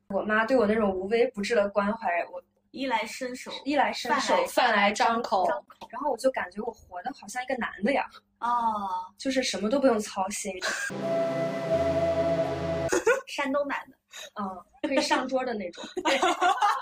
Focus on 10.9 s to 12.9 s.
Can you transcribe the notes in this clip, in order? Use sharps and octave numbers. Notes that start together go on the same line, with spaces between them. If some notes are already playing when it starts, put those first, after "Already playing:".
Already playing: C#3 E3 G3 C4
E5
F2 C#3 E3
F5
E5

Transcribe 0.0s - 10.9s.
我妈对我那种无微不至的关怀，我衣来伸手，衣来伸手，饭饭来张口。然后我就感觉我活的好像一个男的呀，哦， 就是什么都不用操心，